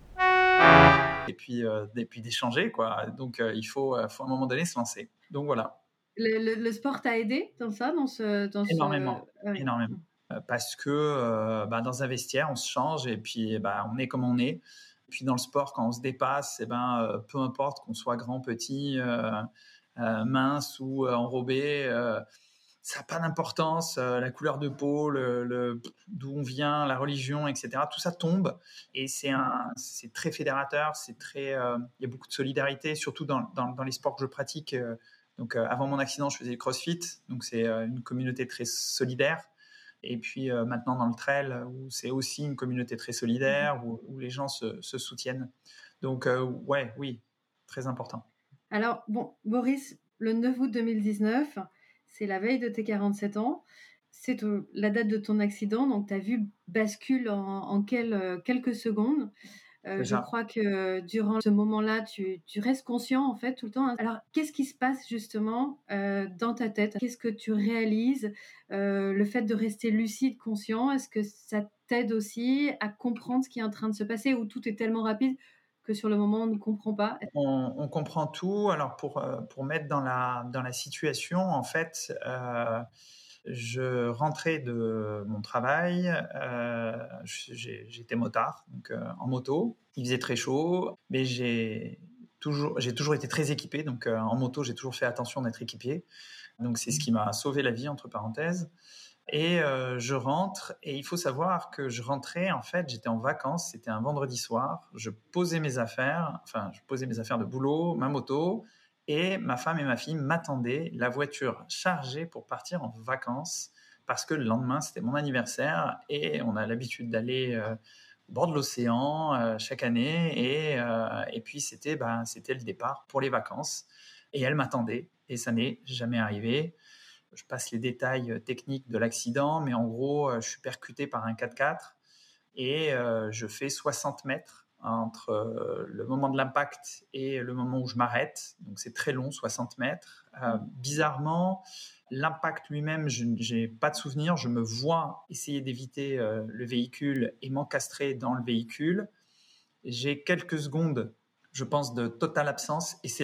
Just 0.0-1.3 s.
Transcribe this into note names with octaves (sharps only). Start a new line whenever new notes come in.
F#4
E2 C#3 E3 G4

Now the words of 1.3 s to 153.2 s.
et puis, euh, et puis d'échanger. Quoi. Donc, il faut, faut à un moment donné se lancer. Donc voilà. Le, le, sport t'a aidé dans ça dans ce, dans Énormément. énormément. Parce que bah, dans un vestiaire, on se change et puis bah, on est comme on est. Puis dans le sport, quand on se dépasse, et ben, peu importe qu'on soit grand, petit, mince ou euh, enrobé euh, ça n'a pas d'importance, la couleur de peau, le, d'où on vient, la religion, etc. Tout ça tombe et c'est très fédérateur, c'est très, il y a beaucoup de solidarité, surtout dans, dans, les sports que je pratique. donc avant mon accident, je faisais du CrossFit, donc c'est une communauté très solidaire. Et puis maintenant dans le trail, où c'est aussi une communauté très solidaire, où, où les gens se, soutiennent. Donc ouais, oui, très important. Alors, bon, Boris, le 9 août 2019, c'est la veille de tes 47 ans. C'est la date de ton accident, donc ta vue bascule en, en euh, quelques secondes. Euh, je crois que durant ce moment-là, tu, restes conscient en fait tout le temps. Alors, qu'est-ce qui se passe justement euh, dans ta tête? Qu'est-ce que tu réalises? Le fait de rester lucide, conscient, est-ce que ça t'aide aussi à comprendre ce qui est en train de se passer ou tout est tellement rapide sur le moment on ne comprend pas on, comprend tout. Alors pour, pour mettre dans la, dans la situation, en fait, je rentrais de mon travail, euh, j'étais motard, donc euh, en moto. Il faisait très chaud, mais j'ai toujours, j'ai toujours été très équipé, donc euh, en moto j'ai toujours fait attention d'être équipé. Donc c'est ce qui m'a sauvé la vie entre parenthèses. Et je rentre et il faut savoir que je rentrais en fait, j'étais en vacances, c'était un vendredi soir. Je posais mes affaires, enfin je posais mes affaires de boulot, ma moto, et ma femme et ma fille m'attendaient, la voiture chargée pour partir en vacances, parce que le lendemain, c'était mon anniversaire et on a l'habitude d'aller euh, au bord de l'océan euh, chaque année. Et, euh, et puis, c'était ben, c'était le départ pour les vacances. Et elle m'attendait et ça n'est jamais arrivé. Je passe les détails techniques de l'accident, mais en gros, je suis percuté par un 4x4 et je fais 60 mètres entre euh, le moment de l'impact et le moment où je m'arrête. Donc c'est très long, 60 mètres. Euh, bizarrement, l'impact lui-même, je n'ai pas de souvenir. Je me vois essayer d'éviter euh, le véhicule et m'encastrer dans le véhicule. J'ai quelques secondes, je pense, de totale absence et c'est